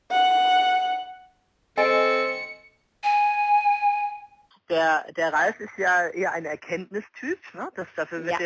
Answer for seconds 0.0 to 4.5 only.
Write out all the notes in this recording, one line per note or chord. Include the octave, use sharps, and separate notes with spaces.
F#5
C4 A4 D#5 G#5 C#7
G#5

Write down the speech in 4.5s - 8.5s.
Der, der Ralf ist ja eher ein Erkenntnistyp, ne? das, dafür wird ja.